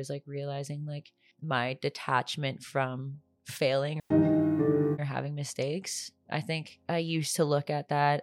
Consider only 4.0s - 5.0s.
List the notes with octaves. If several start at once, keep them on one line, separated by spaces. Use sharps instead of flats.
G2 D#3 E3 D#4
D3 D4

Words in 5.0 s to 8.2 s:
or having mistakes. I think I used to look at that